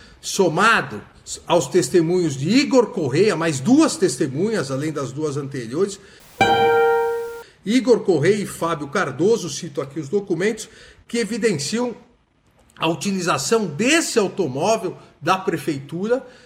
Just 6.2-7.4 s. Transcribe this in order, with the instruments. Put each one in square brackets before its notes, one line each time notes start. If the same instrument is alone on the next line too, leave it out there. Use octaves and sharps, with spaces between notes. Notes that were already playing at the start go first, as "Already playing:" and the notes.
[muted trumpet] A#4 [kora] G5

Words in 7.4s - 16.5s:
Igor Correia e Fábio Cardoso, cito aqui os documentos, que evidenciam a utilização desse automóvel da prefeitura